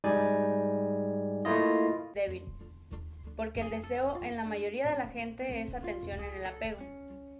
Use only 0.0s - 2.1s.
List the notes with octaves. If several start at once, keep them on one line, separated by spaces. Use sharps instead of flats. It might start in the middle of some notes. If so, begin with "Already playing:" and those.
G#2 G3 D#4 G#4 D5 G#5
A3 A#3 E4 F4 D#5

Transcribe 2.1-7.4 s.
débil, porque el deseo en la mayoría de la gente es atención en el apego.